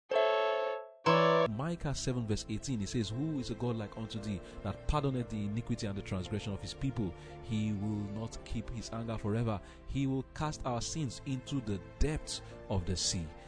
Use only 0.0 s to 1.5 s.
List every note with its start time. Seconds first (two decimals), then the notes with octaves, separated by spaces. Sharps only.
0.11 A4 C5 C#5 E5
1.06 E3 E4 C#5 D5 A#5 C6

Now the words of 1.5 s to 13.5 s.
Micah 7, verse 18, He says, Who is a God like unto thee that pardoneth the iniquity and the transgression of His people? He will not keep His anger forever. He will cast our sins into the depths of the sea.